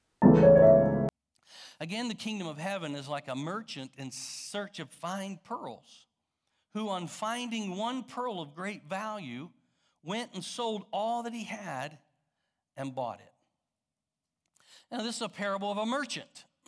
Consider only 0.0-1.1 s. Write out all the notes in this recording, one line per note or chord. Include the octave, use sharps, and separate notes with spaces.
C#2 C#3 E3 A3 A5
C#5
C#5
E5